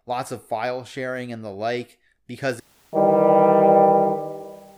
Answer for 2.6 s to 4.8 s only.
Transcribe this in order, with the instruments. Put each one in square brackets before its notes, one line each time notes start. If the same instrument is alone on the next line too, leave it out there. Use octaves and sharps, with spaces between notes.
[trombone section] D#3 E3 G3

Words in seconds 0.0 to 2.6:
lots of file sharing and the like because